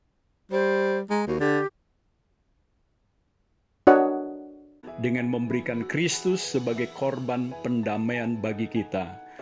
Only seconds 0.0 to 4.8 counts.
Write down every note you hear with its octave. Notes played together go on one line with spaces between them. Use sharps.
G3 C5
G#3 A#5
D#2 F#4
D3 G4
D4 F#4 A#4 C#5 D#5 F#5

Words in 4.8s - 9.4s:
dengan memberikan Kristus sebagai korban pendamaian bagi kita.